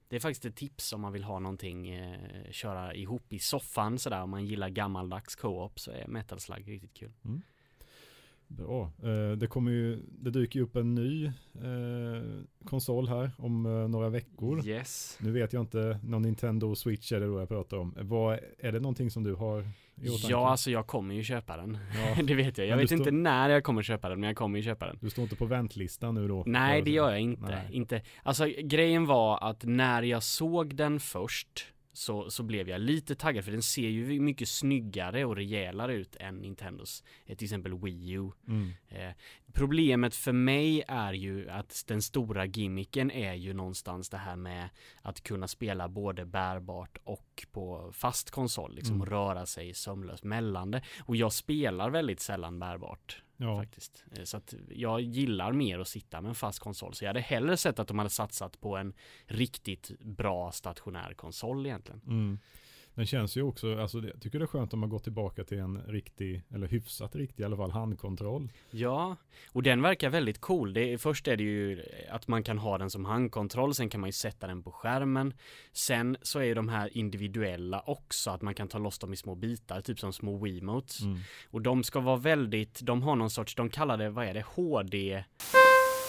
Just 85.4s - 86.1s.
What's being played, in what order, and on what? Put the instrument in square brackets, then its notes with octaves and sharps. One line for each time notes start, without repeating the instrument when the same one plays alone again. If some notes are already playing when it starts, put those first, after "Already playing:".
[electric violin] C5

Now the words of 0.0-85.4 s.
Det är faktiskt ett tips om man vill ha någonting, eh, köra ihop i soffan sådär. Om man gillar gammaldags co-op så är Metal Slug riktigt kul. Bra. Eh, det kommer ju, det dyker ju upp en ny eh, konsol här om eh, några veckor. Yes. Nu vet jag inte, någon Nintendo Switch är det då jag pratar om. Vad, är det någonting som du har i åtanke? Ja, alltså jag kommer ju köpa den. Ja, det vet jag. Jag Men vet inte när jag kommer köpa den, men jag kommer ju köpa den. Du står inte på väntlistan nu då? Nej, det gör jag inte. Nej. inte. Alltså grejen var att när jag såg den först så, så blev jag lite taggad för den ser ju mycket snyggare och rejälare ut än Nintendos, eh, till exempel Wii U. Mm. Eh, problemet för mig är ju att den stora gimmicken är ju någonstans det här med att kunna spela både bärbart och på fast konsol, liksom Mm. och röra sig sömlöst mellan det. Och jag spelar väldigt sällan bärbart Ja, faktiskt. Eh, Så att jag gillar mer att sitta med en fast konsol. Så jag hade hellre sett att de hade satsat på en riktigt bra stationär konsol egentligen. mm. Den känns ju också, alltså jag tycker det är skönt om man går tillbaka till en riktig, eller hyfsat riktig i alla fall, handkontroll. Ja, och den verkar väldigt cool. Det, först är det ju att man kan ha den som handkontroll, sen kan man ju sätta den på skärmen. Sen så är ju de här individuella också, att man kan ta loss dem i små bitar, typ som små Wiimotes. Mm. Och de ska vara väldigt, de har någon sorts, de kallar det, vad är det, HD